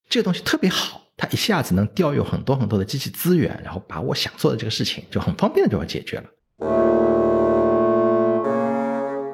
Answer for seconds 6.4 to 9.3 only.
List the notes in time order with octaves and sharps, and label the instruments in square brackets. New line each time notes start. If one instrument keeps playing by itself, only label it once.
[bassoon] D#2 [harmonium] A#2 A3
[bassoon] C#3 [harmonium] A#3